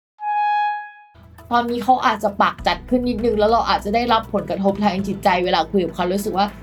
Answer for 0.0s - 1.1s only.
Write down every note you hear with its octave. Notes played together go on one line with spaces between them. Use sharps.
G#5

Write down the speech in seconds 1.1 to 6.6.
ตอนนี้เขาอาจจะปากจัดขึ้นนิดนึง แล้วเราอาจจะได้รับผลกระทบทางจิตใจเวลาคุยกับเขารู้สึกว่า